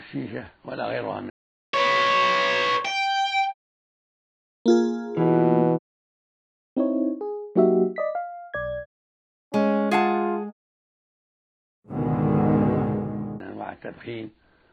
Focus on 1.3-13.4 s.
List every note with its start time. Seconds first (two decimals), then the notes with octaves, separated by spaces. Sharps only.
1.74 B4 C#5
2.85 G5
4.66 A#3 F4 G#4
5.17 B2 E3
6.77 C4 D#4 E4 C#5
7.21 G#4
7.56 F#3 A#3 D#4 F#4 G4 E5
7.96 D5 D#5 B6
8.15 F5
8.54 B1 D5 G#6
9.54 G#3 C#4
9.91 F4 G#4 F#5 A5
11.89 C#2 G#2 B2 D3 D#3 G#3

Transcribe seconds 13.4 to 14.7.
أنواع التدخين